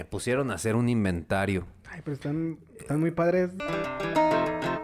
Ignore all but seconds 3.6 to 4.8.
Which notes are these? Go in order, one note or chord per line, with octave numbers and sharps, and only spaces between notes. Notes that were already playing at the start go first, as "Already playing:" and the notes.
Already playing: D4
E3 G3
C3
E3 G3
E2 D#4
C3 F3 A3
E2
C3 F3 A3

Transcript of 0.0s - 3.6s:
pusieron a hacer un inventario. Ay, pero están, están muy padres.